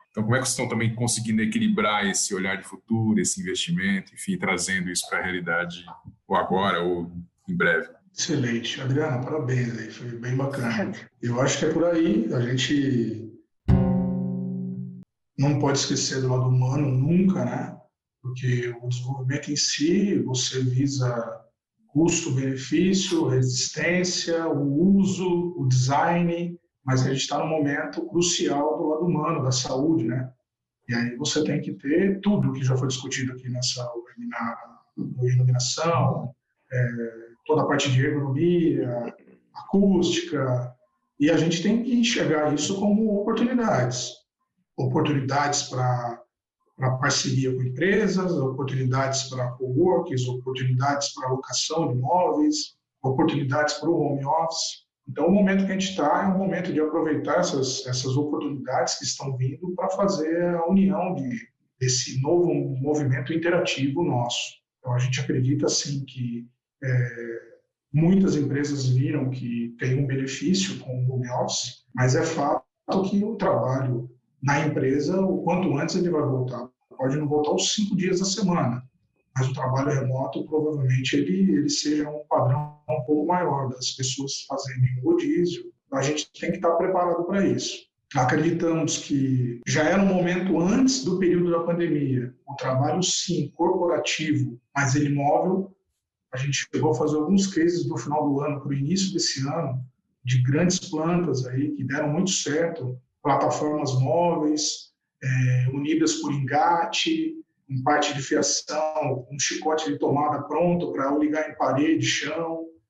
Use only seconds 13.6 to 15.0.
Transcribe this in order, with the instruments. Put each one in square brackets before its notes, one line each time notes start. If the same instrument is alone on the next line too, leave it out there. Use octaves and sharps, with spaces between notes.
[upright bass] C3 F#3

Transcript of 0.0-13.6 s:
Então, como é que vocês estão também conseguindo equilibrar esse olhar de futuro, esse investimento, enfim, trazendo isso para a realidade, ou agora, ou em breve? Excelente. Adriana, parabéns aí, foi bem bacana. Eu acho que é por aí, a gente